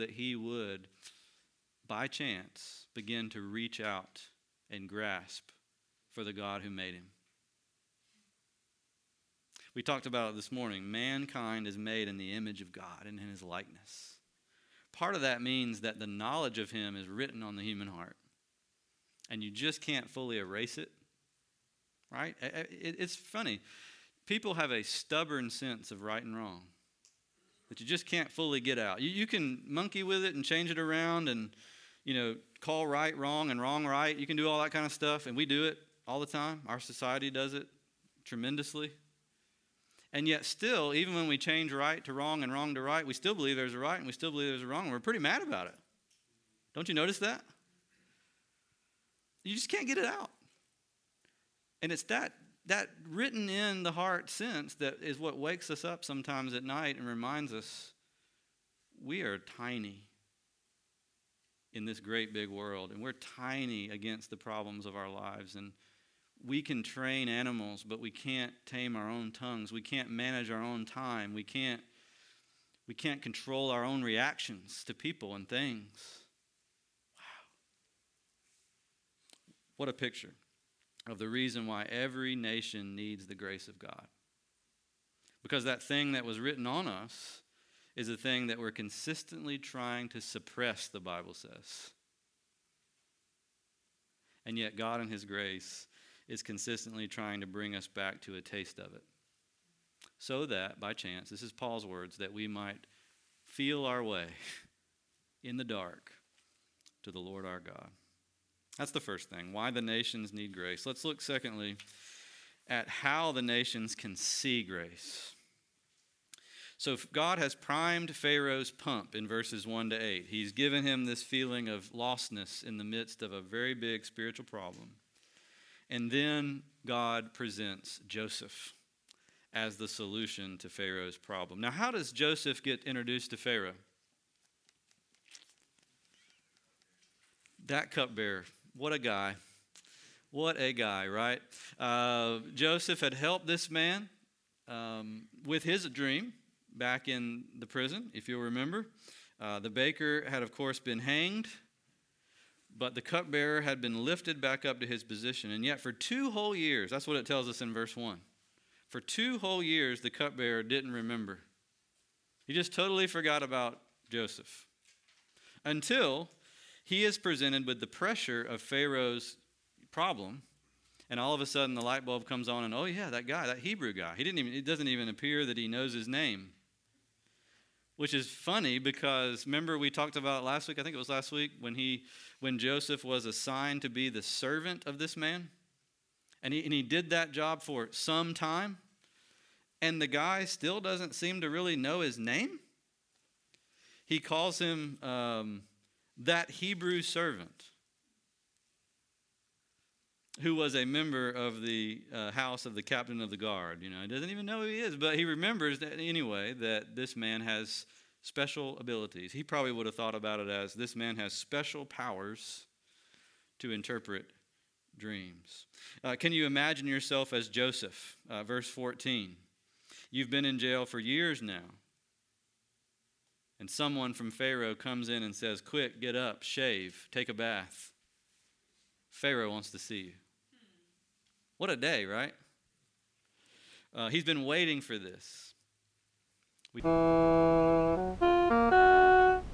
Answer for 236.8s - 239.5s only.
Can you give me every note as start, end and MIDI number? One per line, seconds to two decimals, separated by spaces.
236.85 237.93 52
237.97 238.12 54
238.22 238.47 65
238.50 238.69 58
238.71 239.35 66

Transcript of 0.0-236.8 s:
that he would, by chance, begin to reach out and grasp for the God who made him. We talked about it this morning. Mankind is made in the image of God and in his likeness. Part of that means that the knowledge of him is written on the human heart. And you just can't fully erase it. Right? It's funny. People have a stubborn sense of right and wrong that you just can't fully get out. You, can monkey with it and change it around and, you know, call right wrong and wrong right. You can do all that kind of stuff, and we do it all the time. Our society does it tremendously. And yet, still, even when we change right to wrong and wrong to right, we still believe there's a right and we still believe there's a wrong. And we're pretty mad about it. Don't you notice that? You just can't get it out. And it's that, that written in the heart sense that is what wakes us up sometimes at night and reminds us we are tiny in this great big world. And we're tiny against the problems of our lives. And we can train animals, but we can't tame our own tongues. We can't manage our own time. We can't, we can't control our own reactions to people and things. Wow. What a picture of the reason why every nation needs the grace of God. Because that thing that was written on us is a thing that we're consistently trying to suppress, the Bible says. And yet, God, in His grace, is consistently trying to bring us back to a taste of it. So that, by chance, this is Paul's words, that we might feel our way in the dark to the Lord our God. That's the first thing. Why the nations need grace. Let's look, secondly, at how the nations can see grace. So God has primed Pharaoh's pump in verses 1 to 8. He's given him this feeling of lostness in the midst of a very big spiritual problem. And then God presents Joseph as the solution to Pharaoh's problem. Now, how does Joseph get introduced to Pharaoh? That cupbearer. What a guy. What a guy, right? Uh, Joseph had helped this man um, with his dream back in the prison, if you'll remember. Uh, the baker had, of course, been hanged but the cupbearer had been lifted back up to his position. And yet, for two whole years, that's what it tells us in verse 1. For two whole years, the cupbearer didn't remember. He just totally forgot about Joseph until he is presented with the pressure of Pharaoh's problem. And all of a sudden, the light bulb comes on, and oh, yeah, that guy, that Hebrew guy. He didn't even, it doesn't even appear that he knows his name which is funny because remember we talked about last week i think it was last week when he when joseph was assigned to be the servant of this man? And he, and he did that job for some time and the guy still doesn't seem to really know his name? He calls him um, that hebrew servant who was a member of the uh, house of the captain of the guard. You know, he doesn't even know who he is, but he remembers that anyway that this man has special abilities. He probably would have thought about it as this man has special powers to interpret dreams. Uh, can you imagine yourself as Joseph? Uh, verse 14. You've been in jail for years now. And someone from Pharaoh comes in and says, Quick, get up, shave, take a bath. Pharaoh wants to see you. What a day, right? Uh, he's been waiting for this. We